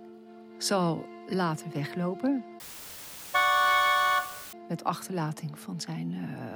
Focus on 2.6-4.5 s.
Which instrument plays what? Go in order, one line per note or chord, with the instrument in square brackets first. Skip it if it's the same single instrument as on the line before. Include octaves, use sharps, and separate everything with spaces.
[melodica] D5 F#5 C#6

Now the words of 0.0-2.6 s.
zal later weglopen